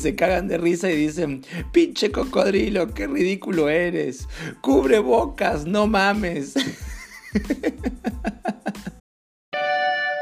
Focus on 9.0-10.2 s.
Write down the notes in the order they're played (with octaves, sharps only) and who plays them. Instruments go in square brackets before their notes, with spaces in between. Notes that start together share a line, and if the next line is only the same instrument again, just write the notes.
[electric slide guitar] D5 [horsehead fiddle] F#5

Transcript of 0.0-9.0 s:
se cagan de risa y dicen, pinche cocodrilo, qué ridículo eres, cubre bocas, no mames.